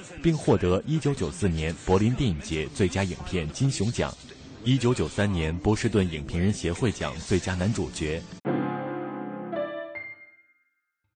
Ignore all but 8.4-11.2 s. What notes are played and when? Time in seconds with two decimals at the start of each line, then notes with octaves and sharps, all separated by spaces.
8.45 G#2 C#3 F3 B3 C4 D4
9.52 E4 D5
9.95 C7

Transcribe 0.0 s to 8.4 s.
并获得1994年柏林电影节最佳影片金熊奖，1993年波士顿影评人协会奖最佳男主角